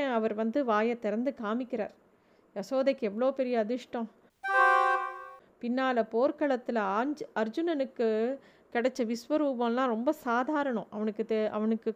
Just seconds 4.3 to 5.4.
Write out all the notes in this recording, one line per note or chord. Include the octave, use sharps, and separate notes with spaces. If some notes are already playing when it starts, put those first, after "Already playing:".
F#4 G4 C5 G5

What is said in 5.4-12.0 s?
பின்னால் போர்க்களத்தில் ஆஞ்சு அர்ஜுனனுக்கு கிடைச்ச விஸ்வரூபம்லாம் ரொம்ப சாதாரணம். அவனுக்கு தே அவனுக்கு